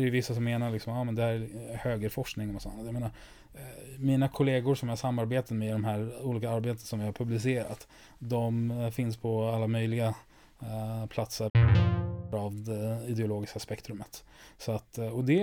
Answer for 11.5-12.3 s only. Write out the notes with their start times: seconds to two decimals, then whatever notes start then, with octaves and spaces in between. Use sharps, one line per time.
11.55 A#2
11.61 E2
11.68 G2
11.75 F3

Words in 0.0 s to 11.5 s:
det vissa som menar liksom, ja ah, men det här är högerforskning och sånt. Jag menar, mina kollegor som jag samarbetar med i de här olika arbeten som jag har publicerat, de finns på alla möjliga Eh, platser